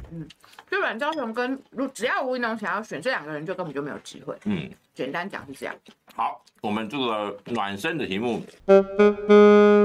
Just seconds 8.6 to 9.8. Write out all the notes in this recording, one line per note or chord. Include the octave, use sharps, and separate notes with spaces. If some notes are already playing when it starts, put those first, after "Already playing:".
G3
G#3
G#3